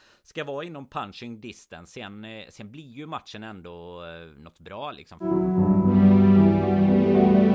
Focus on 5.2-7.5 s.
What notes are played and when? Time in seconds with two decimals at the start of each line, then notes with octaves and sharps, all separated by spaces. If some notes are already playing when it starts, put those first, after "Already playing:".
Already playing: F#3 E4
5.31 F#3
5.58 G2
5.85 G3 B3
6.10 F#3
6.36 E3 G3
6.63 F#4
6.89 A3 B3
7.15 F#4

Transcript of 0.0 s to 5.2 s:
Ska vara inom punching distance. Sen, eh, sen blir ju matchen ändå eh, något bra liksom.